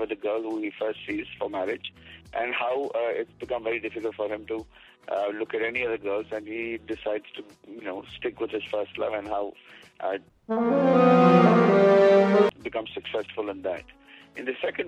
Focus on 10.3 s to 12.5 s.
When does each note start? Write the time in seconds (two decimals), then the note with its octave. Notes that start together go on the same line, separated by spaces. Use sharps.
10.50 A3
10.57 F3 A#3 F4
10.71 C#4
10.82 C4
10.94 F#3 B3 F#4
11.31 G3 B3 G4
11.39 A#3
11.46 A3
11.53 A#3
11.68 G3 A3 A4
12.05 A#3 A#4
12.34 G#3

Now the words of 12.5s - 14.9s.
becomes successful in that. In the second